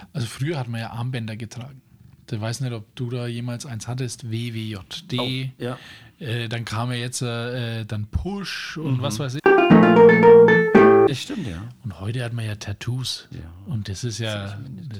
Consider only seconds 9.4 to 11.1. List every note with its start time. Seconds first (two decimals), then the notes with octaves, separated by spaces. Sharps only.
9.46 G4
9.58 F4
9.70 A#2 F3 A3 D#4
9.83 F4
9.96 A#4
10.09 A4
10.23 A#4
10.48 A4
10.75 A2 A3 G4